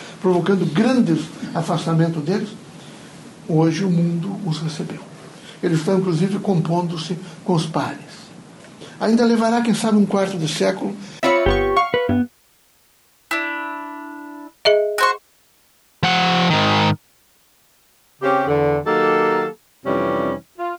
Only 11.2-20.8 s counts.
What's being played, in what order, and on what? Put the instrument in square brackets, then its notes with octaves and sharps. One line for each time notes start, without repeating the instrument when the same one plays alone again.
[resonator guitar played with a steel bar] C4 F4 C#5 [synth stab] E5 B5 C#7
[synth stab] G1 B3 C#6 [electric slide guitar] G4
[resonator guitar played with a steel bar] F5 [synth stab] C#6
[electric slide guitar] B4
[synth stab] G2 [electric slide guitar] B3
[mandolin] D4 E4
[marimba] G#4 D#5 E5
[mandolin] F#4 C5 C#6
[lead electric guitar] F3 F#5
G#2 D#3
[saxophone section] C#3 C4 C#4 G4
E2 D3
D#3 F#3 A#3 G4 A4
F2 C3 E3 G3 C#4 D4
F4